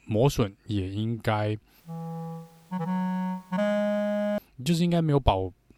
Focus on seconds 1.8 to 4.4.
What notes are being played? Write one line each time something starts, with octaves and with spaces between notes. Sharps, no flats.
E3
F#3
E3
F#3
F#3
G#3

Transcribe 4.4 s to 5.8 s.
就是应该没有保，